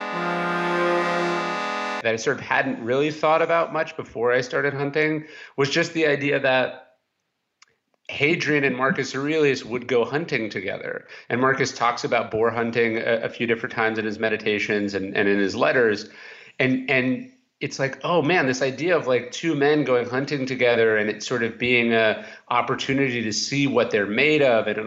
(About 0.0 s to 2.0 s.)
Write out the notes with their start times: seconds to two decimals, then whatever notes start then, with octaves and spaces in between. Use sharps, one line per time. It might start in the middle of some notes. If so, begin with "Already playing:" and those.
Already playing: G#3 B3 D4
0.14 F3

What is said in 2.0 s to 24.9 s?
that I sort of hadn't really thought about much before I started hunting was just the idea that Hadrian and Marcus Aurelius would go hunting together. And Marcus talks about boar hunting a, a few different times in his meditations and, and in his letters. And and it's like, oh man, this idea of like two men going hunting together and it sort of being a opportunity to see what they're made of and an